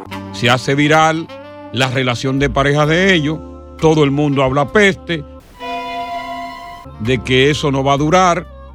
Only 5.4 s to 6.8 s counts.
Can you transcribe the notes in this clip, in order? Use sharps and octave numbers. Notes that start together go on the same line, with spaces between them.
C4 B4 F5 B5
C6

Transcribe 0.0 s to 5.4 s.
se hace viral la relación de pareja de ellos, todo el mundo habla peste